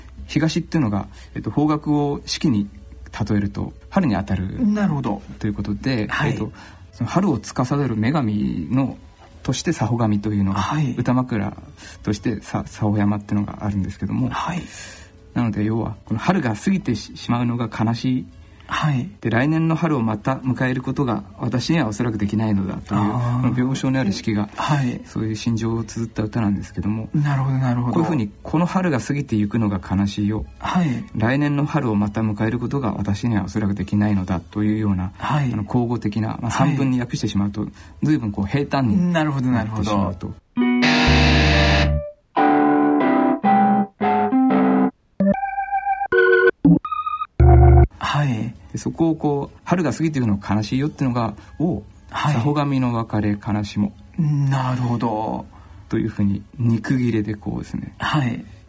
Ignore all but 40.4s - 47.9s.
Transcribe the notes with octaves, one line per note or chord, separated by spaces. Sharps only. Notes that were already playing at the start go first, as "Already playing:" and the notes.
B3 F#4
G2 D#3
D2
D5
D4 F#4 A4 F#5 G5 B5
C4 D4 E4 F4 G4 B4
C2 G#3 B4 G5
G#2 G#4 F#5 A5
C4
G3 B3 C4 D#4 A4
G3 D5
G5
F#4 A#4 C6 F#6
E3 F3 C#4 D4
D#6
D2 B2 F4 F5 F#5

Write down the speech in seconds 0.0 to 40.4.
東っていうのが、えっと、方角を四季に例えると春にあたるなるほど。ということで、はい、えっと、その春を司る女神のとして佐保神というのが、はい、歌枕として佐保山っていうのがあるんですけども、はい、なので要はこの春が過ぎてしまうのが悲しいはい、で来年の春をまた迎えることが私にはおそらくできないのだというこの病床にある式が、はい、そういう心情を綴った歌なんですけどもなるほどなるほど。こういうふうにこの春が過ぎていくのが悲しいよ、はい、来年の春をまた迎えることが私にはおそらくできないのだというような、はい、あの口語的な、まあ、散文に訳してしまうと、はい、随分こう平坦になってしまうと。